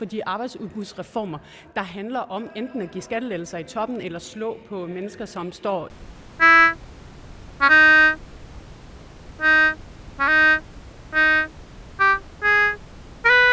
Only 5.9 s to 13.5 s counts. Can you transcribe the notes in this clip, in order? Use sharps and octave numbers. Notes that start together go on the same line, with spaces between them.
E4
C#4
D#4
D#4
C#4
D#4
D#4
G4
G#4
A#4
B4